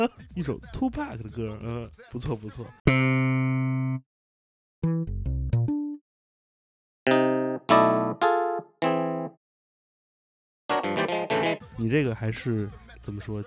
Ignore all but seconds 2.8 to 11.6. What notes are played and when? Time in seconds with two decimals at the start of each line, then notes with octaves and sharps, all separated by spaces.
2.87 C3
4.83 E3
5.07 F#1
5.26 C2
5.53 A#2
5.68 D4
7.07 C3 D#4
7.69 B1 A3 E4 D5 D#5
8.22 F4 G#4 A4
8.82 E3 C4 G#4
10.70 D4 F#4 A#4 C#5
10.83 G2 F3
10.96 D#2 E3 G3 C5 D5
11.08 F3 G#3
11.30 D2 A2 C#3 E3 A3
11.43 E3 G#3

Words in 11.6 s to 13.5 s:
你这个还是怎么说？